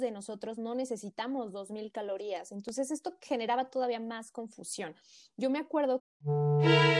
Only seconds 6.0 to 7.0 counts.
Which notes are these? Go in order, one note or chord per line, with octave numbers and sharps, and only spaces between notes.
D3
E4 A#4